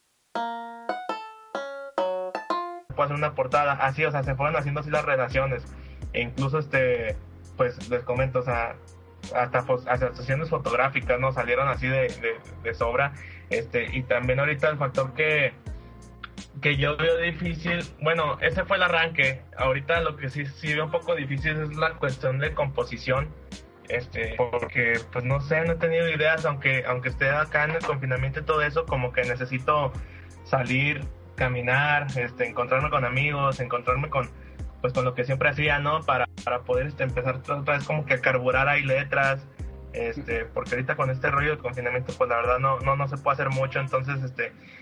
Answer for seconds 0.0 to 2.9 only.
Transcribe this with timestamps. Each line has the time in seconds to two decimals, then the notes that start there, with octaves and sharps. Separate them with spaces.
0.35 A#3
0.89 F#5
1.09 A4
1.55 C#4
1.98 F#3
2.35 A5
2.50 F4